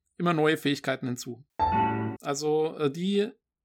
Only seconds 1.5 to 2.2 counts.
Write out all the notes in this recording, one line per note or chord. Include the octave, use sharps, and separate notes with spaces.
A5
A2 G3 C#4 F#4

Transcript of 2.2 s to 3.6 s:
Also äh, die